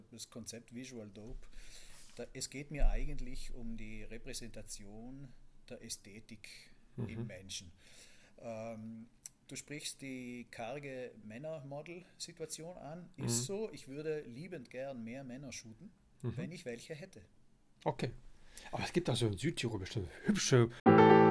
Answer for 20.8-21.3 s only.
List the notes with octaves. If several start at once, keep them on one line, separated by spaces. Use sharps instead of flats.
A2 E3 G4
A4
G4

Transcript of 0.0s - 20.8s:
das Konzept Visual Dope, da, es geht mir eigentlich um die Repräsentation der Ästhetik mhm. im Menschen. Ähm, du sprichst die karge Männermodel-Situation an. Ist mhm. so, ich würde liebend gern mehr Männer shooten, mhm. wenn ich welche hätte. Okay. Aber es gibt auch so in Südtirol bestimmt hübsche